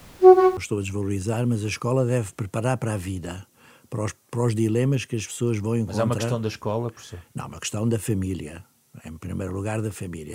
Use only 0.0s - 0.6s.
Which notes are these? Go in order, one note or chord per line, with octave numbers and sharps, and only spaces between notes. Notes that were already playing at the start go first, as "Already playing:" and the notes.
F#4
F#4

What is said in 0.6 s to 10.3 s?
estou a desvalorizar, mas a escola deve preparar para a vida, para os, para os dilemas que as pessoas vão encontrar. Mas é uma questão da escola, si? Não, é uma questão da família em primeiro lugar, da família.